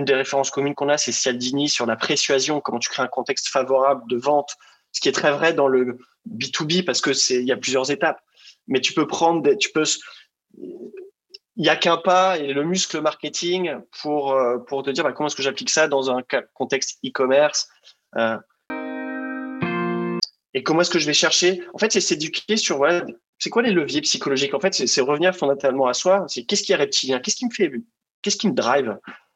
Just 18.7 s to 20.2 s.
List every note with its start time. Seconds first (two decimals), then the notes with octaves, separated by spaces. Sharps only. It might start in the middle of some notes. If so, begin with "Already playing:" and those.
Already playing: C4 D#4 A#4
19.62 F3 A#3 F4 C5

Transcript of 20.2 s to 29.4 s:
et comment est-ce que je vais chercher? En fait, c'est s'éduquer sur voilà, c'est quoi les leviers psychologiques? En fait, c'est revenir fondamentalement à soi. C'est qu'est-ce qui est reptilien, qu'est-ce qui me fait, qu'est-ce qui me drive?